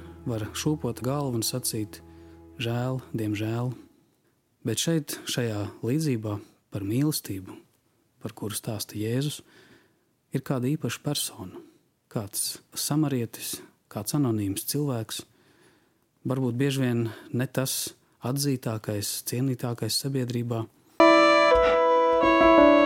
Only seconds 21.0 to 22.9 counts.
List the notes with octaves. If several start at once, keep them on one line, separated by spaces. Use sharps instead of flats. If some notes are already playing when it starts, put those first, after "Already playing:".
Already playing: E4 D5
B4
E4 C#5
E4
D4